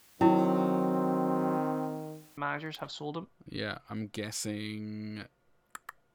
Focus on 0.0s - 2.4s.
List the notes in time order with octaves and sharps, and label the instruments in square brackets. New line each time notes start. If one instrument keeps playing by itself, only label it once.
[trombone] D#3 [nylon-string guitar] F#3 [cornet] C4 [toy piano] C#4 E4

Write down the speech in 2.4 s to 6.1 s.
managers have sold him. Yeah, I'm guessing.